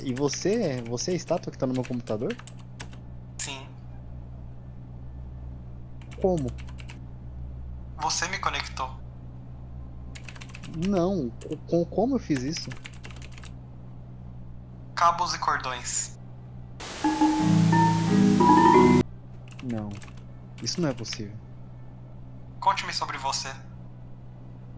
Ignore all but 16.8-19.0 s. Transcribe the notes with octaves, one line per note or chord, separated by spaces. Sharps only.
D#4
D#4
A2 E3 G3 C4
E4
B2 G3 B3 D#4 G#4
F4
D#4
E4
F4
F2 D3 F#3 B3 F#4